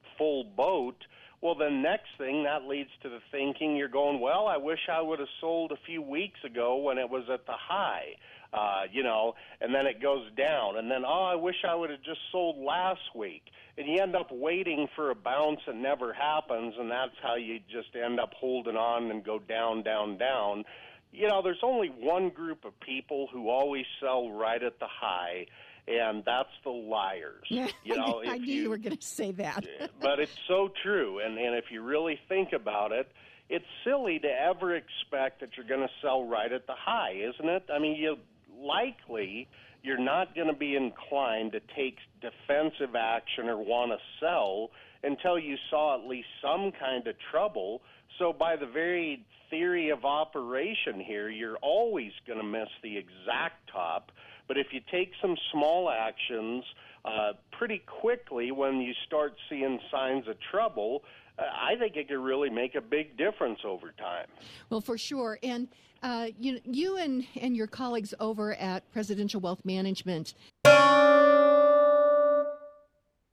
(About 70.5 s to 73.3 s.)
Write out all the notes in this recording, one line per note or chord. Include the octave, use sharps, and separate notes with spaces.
C#4 D4 D5